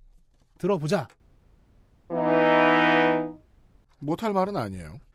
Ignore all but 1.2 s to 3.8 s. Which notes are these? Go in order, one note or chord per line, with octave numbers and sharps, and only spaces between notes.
E3 B3 D#4